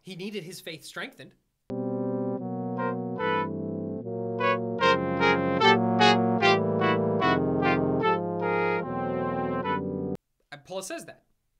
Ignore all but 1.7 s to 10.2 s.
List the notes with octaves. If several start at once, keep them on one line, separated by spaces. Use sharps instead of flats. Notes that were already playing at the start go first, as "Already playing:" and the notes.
Already playing: B2 G3 C4
B2 F#3 A#3
A#4 C5
G2 E3 A3 C4 A4 B4
A#2 F#3 A#3
B4 C#5
F#2 C#3 F3 G#3 C4 A#4 C5
G#4 A#4
A#2 F#3 A#3 G4 A4
F#4 G#4
A2 E3 G3 A#3 F4 G4
E4 F#4
F2 C3 D#3 G#3 E4 F#4
F4 G4
G#2 F3 G#3 G4 A4
G#4 A#4
E2 B2 F#3 A3 C4
F#2 D3 G3 B3 A4 B4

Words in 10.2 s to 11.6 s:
Uh, Paul says that.